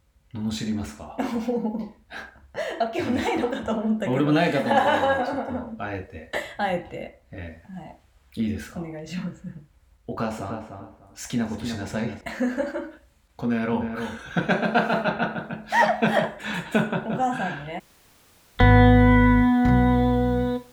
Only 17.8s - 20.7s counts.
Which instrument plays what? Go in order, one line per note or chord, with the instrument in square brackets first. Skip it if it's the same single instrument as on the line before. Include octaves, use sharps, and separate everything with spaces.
[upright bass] G#1 [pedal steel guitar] B3
[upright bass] B1 F#3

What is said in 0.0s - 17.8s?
あ、罵りますか？あ今日ないのかと思ったけど。俺もないかと思ったけど、ちょっと、 あえて、あえて、えはい、えいいですか？お。願いします。お母さん、好きなことしなさい。この野郎。お母さんにね。